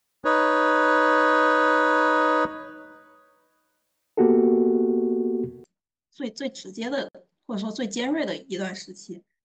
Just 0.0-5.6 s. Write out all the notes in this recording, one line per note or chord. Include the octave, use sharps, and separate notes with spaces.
D#4 B4 C#5
A#3 B3 F#4 G4 A4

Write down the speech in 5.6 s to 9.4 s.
最最直接的，或者说最尖锐的一段时期。